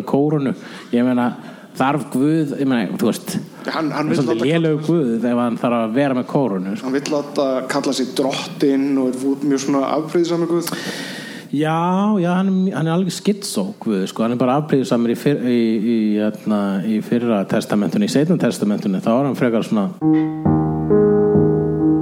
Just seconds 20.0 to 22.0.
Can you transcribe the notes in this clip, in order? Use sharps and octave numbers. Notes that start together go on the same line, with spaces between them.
D#3
D#2
G#3
D#2
D#3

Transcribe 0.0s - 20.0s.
með kórunu ég meina, þarf Guð ég meina, þú veist, Hann, hann svolítið láta, lélög Guð ef hann þarf að vera með kórunu sko. hann vill láta kalla sig drottinn og er mjög svona afbreyðisam guð Já, já, hann, hann er alveg skitsó Guð, sko, hann er bara afbrýðisamur í, fyr, í, í, í, í fyrra testamentinu, í seinna testamentinu þá er hann frekar svona